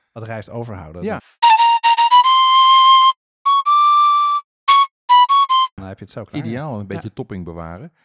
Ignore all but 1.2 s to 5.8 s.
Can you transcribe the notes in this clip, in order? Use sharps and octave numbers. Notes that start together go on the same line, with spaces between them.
A#5
A5
A#5
A#5
A#5
B5
C6
C#6
D6
C#6
B5
C#6
C6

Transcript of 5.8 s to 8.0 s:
dan heb je het zo klaar. ideaal. Een beetje topping bewaren.